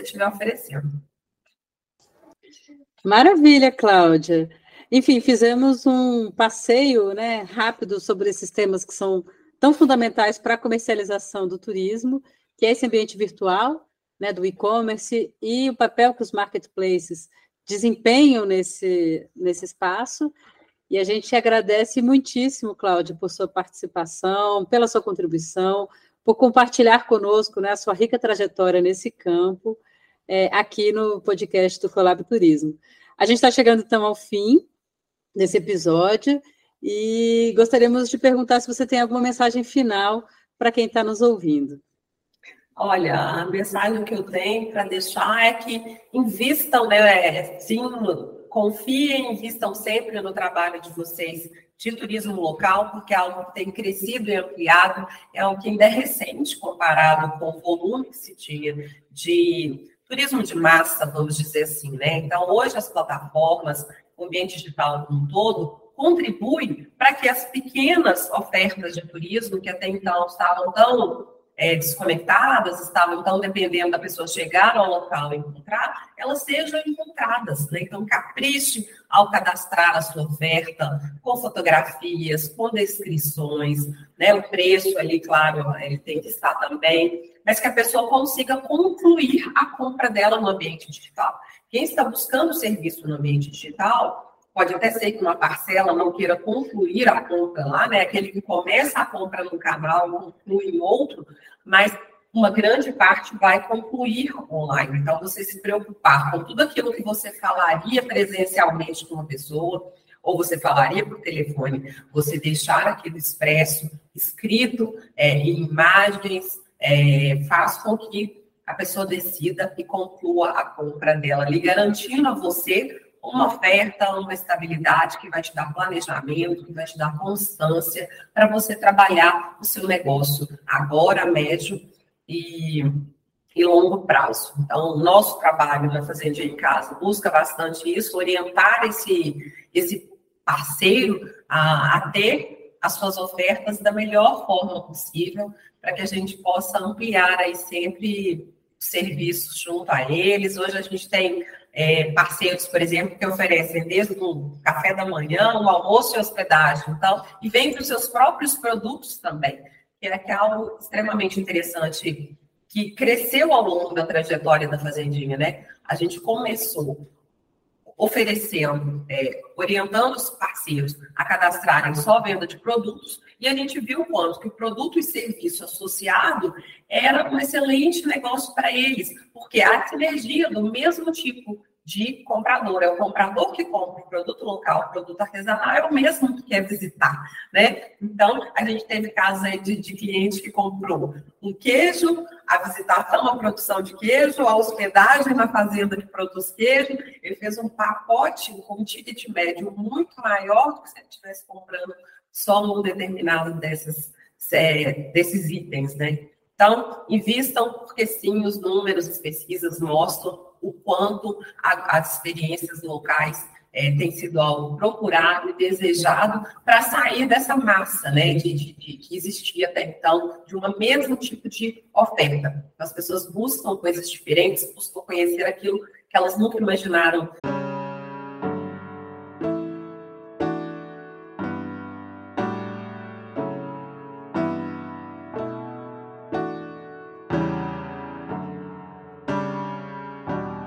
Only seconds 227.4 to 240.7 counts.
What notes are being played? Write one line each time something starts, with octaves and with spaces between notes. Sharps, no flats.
C#3 G3 C#4
G2 D3 F#3 A3
E3 A3 E4
E3 A3 D4 F#4
G2 E3 B3
A2 G3 D4 F#4
C#3 F#3 A3 C#4 E4
G2 E3 B3 E4
B2 A3 E4
E3 A3 D4 F#4
E2 C#3 E3 G3 C#4
F#2 D3 A3
C#3 G3 D4
E2 B2 G3 D4 F#4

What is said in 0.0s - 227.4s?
estiver oferecendo. Maravilha, Cláudia. Enfim, fizemos um passeio né, rápido sobre esses temas que são tão fundamentais para a comercialização do turismo, que é esse ambiente virtual, né, do e-commerce e o papel que os marketplaces desempenham nesse, nesse espaço. E a gente agradece muitíssimo, Cláudia, por sua participação, pela sua contribuição, por compartilhar conosco né, a sua rica trajetória nesse campo, é, aqui no podcast do Colab Turismo. A gente está chegando, então, ao fim desse episódio. E gostaríamos de perguntar se você tem alguma mensagem final para quem está nos ouvindo. Olha, a mensagem que eu tenho para deixar é que invistam, né? Sim, confiem, invistam sempre no trabalho de vocês de turismo local, porque é algo que tem crescido e ampliado, é algo que ainda é recente comparado com o volume que se tinha de turismo de massa, vamos dizer assim, né? Então, hoje as plataformas, o ambiente digital como um todo, contribui para que as pequenas ofertas de turismo, que até então estavam tão é, desconectadas, estavam tão dependendo da pessoa chegar ao local e encontrar, elas sejam encontradas. Né? Então, capriche ao cadastrar a sua oferta com fotografias, com descrições, né? o preço ali, claro, ele tem que estar também, mas que a pessoa consiga concluir a compra dela no ambiente digital. Quem está buscando serviço no ambiente digital Pode até ser que uma parcela não queira concluir a compra lá, né? Aquele que começa a compra no canal conclui em outro, mas uma grande parte vai concluir online. Então, você se preocupar com tudo aquilo que você falaria presencialmente com uma pessoa, ou você falaria por telefone, você deixar aquilo expresso, escrito, é, em imagens, é, faz com que a pessoa decida e conclua a compra dela, lhe garantindo a você uma oferta, uma estabilidade que vai te dar planejamento, que vai te dar constância para você trabalhar o seu negócio agora, médio e, e longo prazo. Então, nosso trabalho na Fazenda em Casa busca bastante isso, orientar esse, esse parceiro a, a ter as suas ofertas da melhor forma possível, para que a gente possa ampliar aí sempre serviços junto a eles. Hoje a gente tem é, parceiros, por exemplo, que oferecem desde o café da manhã, o almoço e hospedagem, então, e vem os seus próprios produtos também, que é, algo extremamente interessante que cresceu ao longo da trajetória da Fazendinha, né? A gente começou oferecendo, é, orientando os parceiros a cadastrarem só venda de produtos, e a gente viu quanto que o produto e serviço associado era um excelente negócio para eles, porque a sinergia do mesmo tipo de comprador. É o comprador que compra o produto local, o produto artesanal, é o mesmo que quer visitar, né? Então, a gente teve casos aí de, de cliente que comprou um queijo, a visitação, a produção de queijo, a hospedagem na fazenda que produz queijo. Ele fez um pacote com um ticket médio muito maior do que se ele estivesse comprando só um determinado desses, é, desses itens, né? Então, invistam, porque sim, os números, as pesquisas mostram o quanto a, as experiências locais é, têm sido algo procurado e desejado para sair dessa massa né, de, de, de, que existia até então, de um mesmo tipo de oferta. As pessoas buscam coisas diferentes, buscam conhecer aquilo que elas nunca imaginaram